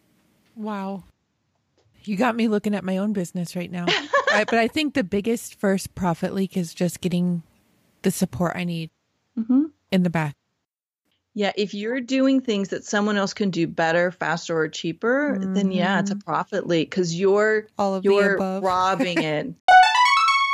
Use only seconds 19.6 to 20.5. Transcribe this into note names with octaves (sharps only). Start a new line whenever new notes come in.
F#5
A5
B5
C#6
E6
C#6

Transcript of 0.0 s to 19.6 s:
Wow. You got me looking at my own business right now. I, but I think the biggest first profit leak is just getting the support I need mm-hmm. in the back. Yeah, if you're doing things that someone else can do better, faster, or cheaper, mm-hmm. then yeah, it's a mm-hmm. profit leak because you're all of you're robbing it.